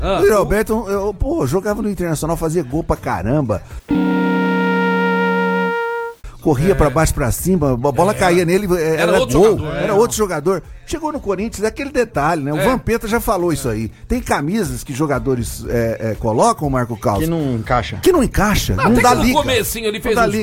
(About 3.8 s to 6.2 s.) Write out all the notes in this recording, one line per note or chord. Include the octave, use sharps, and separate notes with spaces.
F#3 C4 D4 A#4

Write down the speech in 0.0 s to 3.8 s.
Ah, o Yuri Alberto, eu, pô, jogava no Internacional, fazia gol pra caramba,